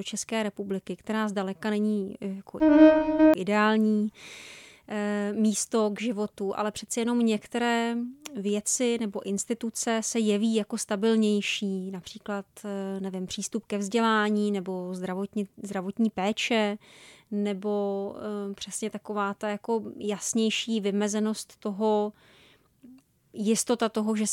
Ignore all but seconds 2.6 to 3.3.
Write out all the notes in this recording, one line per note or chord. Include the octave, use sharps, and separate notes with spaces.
D#4
D4
D#4
D#4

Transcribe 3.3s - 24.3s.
ideální, Eh, místo k životu, ale přeci jenom některé věci nebo instituce se jeví jako stabilnější, například, eh, nevím, přístup ke vzdělání nebo zdravotní, zdravotní péče, nebo eh, přesně taková ta jako jasnější vymezenost toho, jistota toho, že,